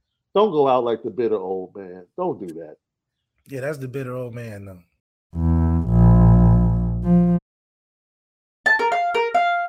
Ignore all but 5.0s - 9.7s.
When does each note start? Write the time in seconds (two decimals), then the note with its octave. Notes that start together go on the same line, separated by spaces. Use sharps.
5.36 E2
5.89 A#1
7.04 F3
8.66 A5
8.79 A#4
8.92 F5
9.15 A#4
9.35 F5